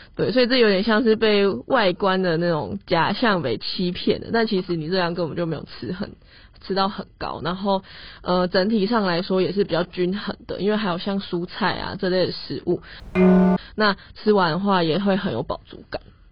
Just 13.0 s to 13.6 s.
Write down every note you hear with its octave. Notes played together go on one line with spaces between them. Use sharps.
F3 F#3 G#3 D4 F#4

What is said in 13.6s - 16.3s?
那吃完的话也会很有饱足感。